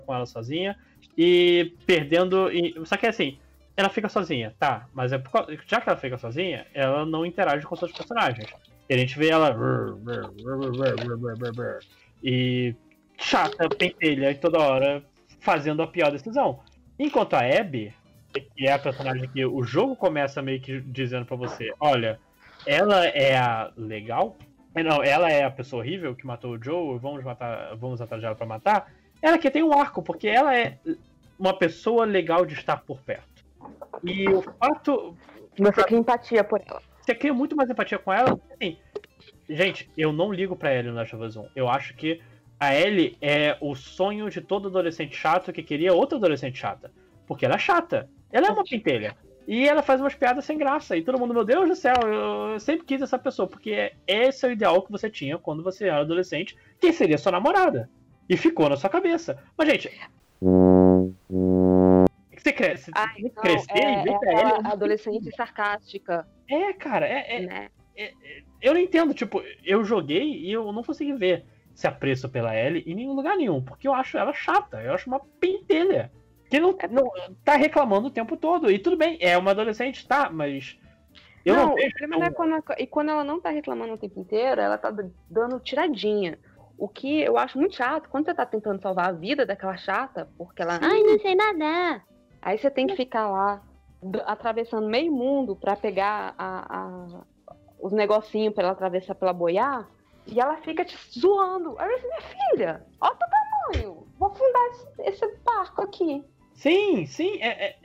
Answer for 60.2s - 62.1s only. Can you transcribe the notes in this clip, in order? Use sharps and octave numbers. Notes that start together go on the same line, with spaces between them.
F#2
F#2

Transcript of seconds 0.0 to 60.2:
com ela sozinha e perdendo. E, só que assim, ela fica sozinha, tá, mas é por já que ela fica sozinha, ela não interage com outros personagens. E a gente vê ela. E chata, pentelha, toda hora fazendo a pior decisão. Enquanto a Abby, que é a personagem que o jogo começa meio que dizendo pra você, olha, ela é a legal, eh, não, ela é a pessoa horrível que matou o Joe, vamos matar, vamos atrás dela pra matar. Ela que tem um arco, porque ela é uma pessoa legal de estar por perto. E o fato, Você cria empatia por ela. você cria muito mais empatia com ela. Assim, Gente, eu não ligo pra Ellie no Last of Us 1. Eu acho que a Ellie é o sonho de todo adolescente chato que queria outra adolescente chata. Porque ela é chata. Ela é uma pentelha. E ela faz umas piadas sem graça. E todo mundo, meu Deus do céu, eu, sempre quis essa pessoa. Porque esse é o ideal que você tinha quando você era adolescente, que seria sua namorada. E ficou na sua cabeça. Mas, gente,